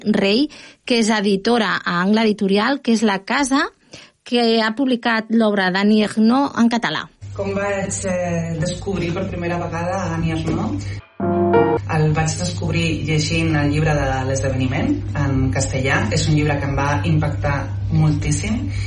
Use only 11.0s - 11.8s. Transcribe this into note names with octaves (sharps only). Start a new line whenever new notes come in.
G2 F3
C#3 E3 A#4